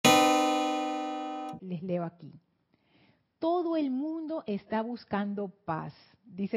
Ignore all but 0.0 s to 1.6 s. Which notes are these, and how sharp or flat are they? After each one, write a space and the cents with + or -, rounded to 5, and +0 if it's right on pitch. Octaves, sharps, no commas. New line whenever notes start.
C4 -35 D#4 -40 B4 -15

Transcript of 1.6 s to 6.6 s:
les leo aquí. Todo el mundo está buscando paz, dice